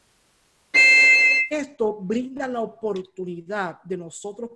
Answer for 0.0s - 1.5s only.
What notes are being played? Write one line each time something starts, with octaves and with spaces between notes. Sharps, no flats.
C7 E7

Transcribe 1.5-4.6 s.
esto brinda la oportunidad de nosotros